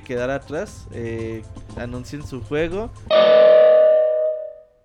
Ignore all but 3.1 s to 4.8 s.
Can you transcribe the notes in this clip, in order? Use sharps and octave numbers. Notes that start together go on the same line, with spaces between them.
B4 D5 D#5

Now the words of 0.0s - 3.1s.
quedar atrás. Eh, anuncian su juego.